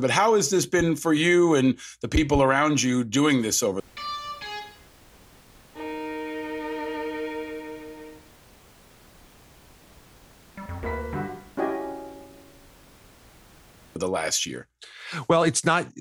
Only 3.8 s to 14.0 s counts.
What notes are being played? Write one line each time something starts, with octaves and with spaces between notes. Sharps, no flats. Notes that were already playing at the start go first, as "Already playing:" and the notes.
D5
G#4
D#4 A#4
G3
F2
D2 A#3 B4 B6
G2 D3 F#4
C#4 E4 F#4 G4 D#5 G#5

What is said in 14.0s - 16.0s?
the last year? Well, it's not